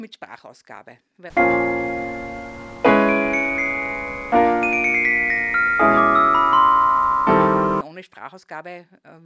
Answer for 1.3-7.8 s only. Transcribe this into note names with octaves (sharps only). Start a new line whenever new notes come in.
A#2 F3 A#3 C#4 F4 C7
G#3 C#4 E4 G#4 B4 D#7
D7
C#7
C7
A#3 D4 F4 A#4
D#7
D7
C#7
C7
B6
A#6
F6
B2 G#3 C#4 E4 G#4 D#6
D6
E6
B5
C6
D#3 G3 C4 E4 A4